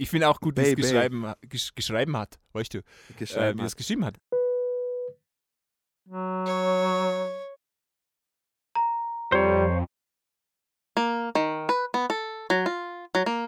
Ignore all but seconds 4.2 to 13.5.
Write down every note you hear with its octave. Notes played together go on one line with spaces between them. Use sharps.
B4
F#3
C#5
A#5
F2 G3 C5 C#5
A#3
D#3
B4
B3
A4
F#3
F4
F#3
A#3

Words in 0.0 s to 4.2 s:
Ich finde auch gut, wie Bay es Bay. geschrieben, gesch geschrieben hat. Weißt du, äh, wie es geschrieben hat.